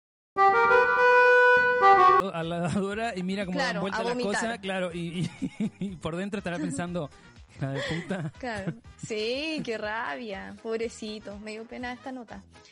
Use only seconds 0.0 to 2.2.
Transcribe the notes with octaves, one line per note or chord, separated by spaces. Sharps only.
G4
A#4
B4
B4
G4
F#4